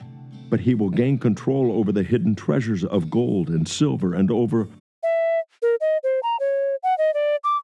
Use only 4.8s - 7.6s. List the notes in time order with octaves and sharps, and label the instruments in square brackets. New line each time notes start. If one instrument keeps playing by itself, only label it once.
[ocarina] E5
A#4
D#5
C5
A#5
C#5
F#5
D#5
D5
D6